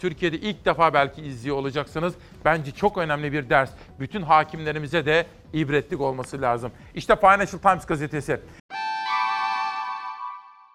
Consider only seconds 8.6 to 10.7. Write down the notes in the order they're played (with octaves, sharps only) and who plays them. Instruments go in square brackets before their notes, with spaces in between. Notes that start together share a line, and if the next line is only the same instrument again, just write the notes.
[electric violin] G5 A5
[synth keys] B5 C#6 D6